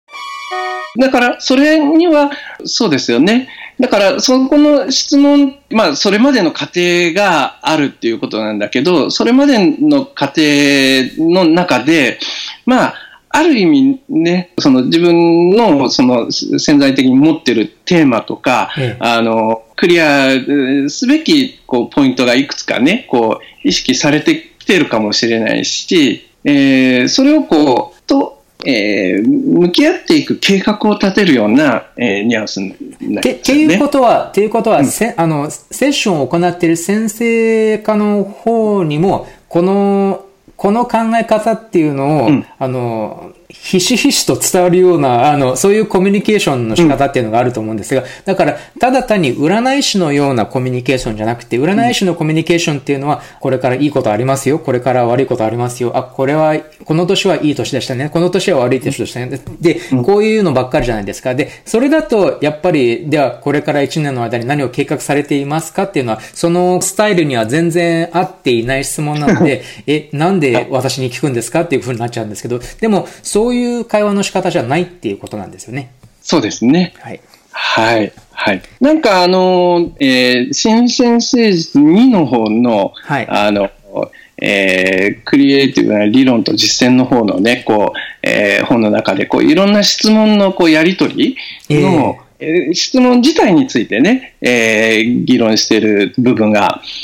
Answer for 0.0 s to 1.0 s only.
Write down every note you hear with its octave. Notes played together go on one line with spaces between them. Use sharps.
B5 C#6 D6
F#4 D#5